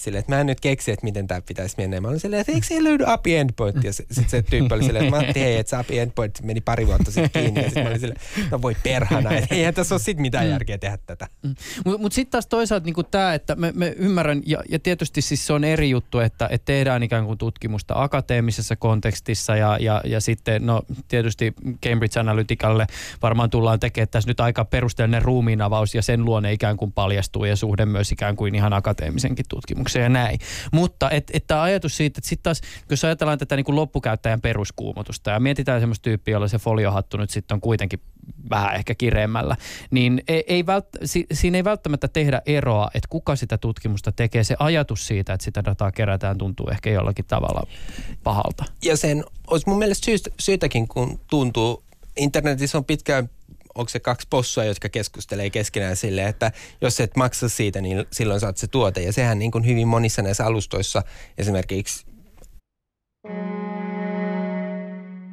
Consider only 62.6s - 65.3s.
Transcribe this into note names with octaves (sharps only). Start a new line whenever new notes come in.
F#3 G#3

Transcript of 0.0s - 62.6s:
silleen, että mä en nyt keksi, että miten tämä pitäisi mennä. Ja mä olin silleen, että eikö siellä löydy API endpoint? Ja sitten se tyyppi oli silleen, että Matti, hei, että se API endpoint meni pari vuotta sitten kiinni. Ja sitten mä olin silleen, no voi perhana, että eihän tässä ole sitten mitään mm. järkeä tehdä tätä. Mm. Mutta mut sitten taas toisaalta niin tämä, että me, me ymmärrän, ja, ja tietysti siis se on eri juttu, että, että tehdään ikään kuin tutkimusta akateemisessa kontekstissa ja, ja, ja sitten no tietysti Cambridge Analyticalle varmaan tullaan tekemään tässä nyt aika perusteellinen ruumiinavaus ja sen luonne ikään kuin paljastuu ja suhde myös ikään kuin ihan akateemisenkin tutkimukseen ja näin. Mutta että et tämä ajatus siitä, että sitten taas, jos ajatellaan tätä niin kuin loppukäyttäjän peruskuumotusta ja mietitään semmoista tyyppiä, jolla se foliohattu nyt sitten on kuitenkin vähän ehkä kireemmällä, niin ei, ei vält, si, siinä ei välttämättä tehdä eroa, että kuka sitä tutkimusta tekee. Se ajatus siitä, että sitä dataa kerätään, tuntuu ehkä jollakin tavalla pahalta. Ja sen olisi mun mielestä syytäkin, kun tuntuu, internetissä on pitkään onko se kaksi possua, jotka keskustelee keskenään silleen, että jos et maksa siitä, niin silloin saat se tuote. Ja sehän niin kuin hyvin monissa näissä alustoissa, esimerkiksi